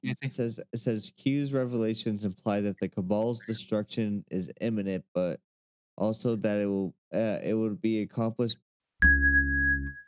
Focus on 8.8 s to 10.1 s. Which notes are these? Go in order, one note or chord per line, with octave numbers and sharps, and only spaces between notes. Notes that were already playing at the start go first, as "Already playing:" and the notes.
C#2 C#4 G#6